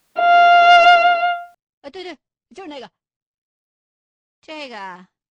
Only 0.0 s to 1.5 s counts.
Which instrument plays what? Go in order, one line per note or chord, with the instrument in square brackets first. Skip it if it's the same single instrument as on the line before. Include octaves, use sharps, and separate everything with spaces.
[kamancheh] F5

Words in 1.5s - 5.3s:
啊，对对，就是那个。这个